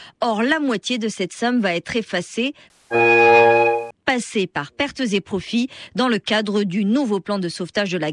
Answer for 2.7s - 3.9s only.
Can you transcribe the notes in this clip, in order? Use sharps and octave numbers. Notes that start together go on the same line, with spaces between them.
A#2 G#5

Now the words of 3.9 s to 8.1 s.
passer par pertes et profits dans le cadre du nouveau plan de sauvetage de la